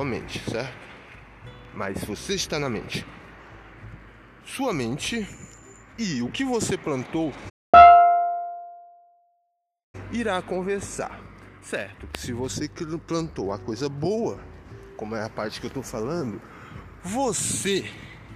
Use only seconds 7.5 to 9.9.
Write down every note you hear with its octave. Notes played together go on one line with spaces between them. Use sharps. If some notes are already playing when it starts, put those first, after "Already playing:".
F5 E6